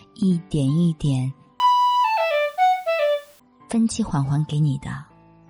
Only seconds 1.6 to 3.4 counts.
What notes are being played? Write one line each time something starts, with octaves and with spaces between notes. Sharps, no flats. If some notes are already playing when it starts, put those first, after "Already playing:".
Already playing: B5
A5
E5
D5
F#5
E5
D5